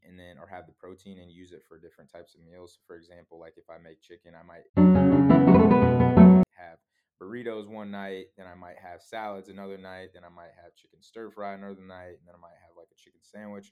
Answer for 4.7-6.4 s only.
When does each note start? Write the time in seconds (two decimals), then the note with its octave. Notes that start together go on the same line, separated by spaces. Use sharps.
4.77 F#3 D4
4.95 C#3 C#4
5.11 C#3 D4
5.29 E3 B3 E4
5.47 F#3 G#3 F#4
5.54 B4
5.59 A3 A4
5.64 B2
5.70 B3 B4
5.82 B2
6.00 B3
6.17 F#3 A3 A4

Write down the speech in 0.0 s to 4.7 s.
and then or have the protein and use it for different types of meals. For example, like if I make chicken, I might